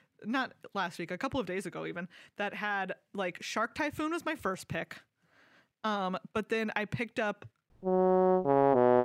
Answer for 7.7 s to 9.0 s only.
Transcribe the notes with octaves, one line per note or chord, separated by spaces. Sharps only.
F#3
C#3
B2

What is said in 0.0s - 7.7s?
not last week a couple of days ago even that had like shark typhoon was my first pick. Um but then i picked up